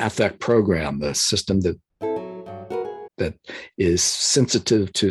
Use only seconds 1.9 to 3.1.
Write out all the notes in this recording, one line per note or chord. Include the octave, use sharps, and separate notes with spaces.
C4 E4 A4
F#3
G2 F#3
F#4 A#4 B4
G#4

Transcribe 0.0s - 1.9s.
affect program the system that